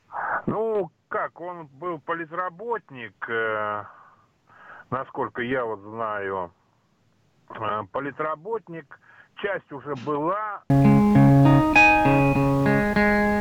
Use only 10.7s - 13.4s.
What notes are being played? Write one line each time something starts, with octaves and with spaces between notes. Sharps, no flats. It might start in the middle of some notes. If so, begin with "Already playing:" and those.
Already playing: C#3
G#3
C#3
D#4
D#4 G#5
C#3
C#3
G#3
G#3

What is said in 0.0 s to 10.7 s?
Ну, как, он был политработник, э, насколько я вот знаю. Э, политработник, часть уже была,